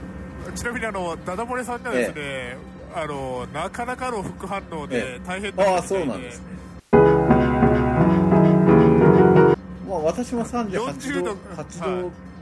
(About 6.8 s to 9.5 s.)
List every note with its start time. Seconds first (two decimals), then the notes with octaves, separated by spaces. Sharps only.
6.93 C#2 C#3 E3 G#4 B4
7.28 C#2 B2
7.62 C#2 B2
7.97 F#2 E3
8.31 F#2 D#3 E4 G#4
8.66 D#2 C#3 E3
9.01 F#2 C#3 E3 F#4 A#4
9.18 F#4 A#4
9.36 C#3 E3 F#4 A#4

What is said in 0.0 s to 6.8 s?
い、ちなみにあのダダ漏れさんがですね、あのなかなかの副反応ええ。で大変だったみたいで、ああそうなんですね。